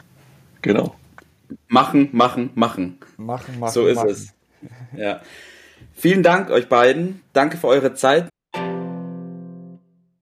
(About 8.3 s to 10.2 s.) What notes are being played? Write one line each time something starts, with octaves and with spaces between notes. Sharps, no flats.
C3 F3 G4 B4 D5 A5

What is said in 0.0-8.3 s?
Genau. Machen, machen, machen. Machen, machen. So ist machen. es. Ja. Vielen Dank euch beiden. Danke für eure Zeit.